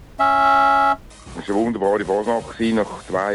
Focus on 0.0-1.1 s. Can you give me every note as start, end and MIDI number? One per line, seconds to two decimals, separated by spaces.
0.19 0.92 61
0.19 0.92 76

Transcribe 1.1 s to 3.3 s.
Es war eine wunderbare Fasnacht nach zwei